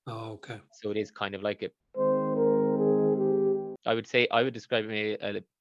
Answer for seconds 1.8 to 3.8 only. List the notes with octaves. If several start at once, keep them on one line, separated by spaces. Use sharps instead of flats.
D#3 G#3 C4 C5
A#4
G#4
G4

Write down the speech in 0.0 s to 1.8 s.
Oh, okay. So it is kind of like a.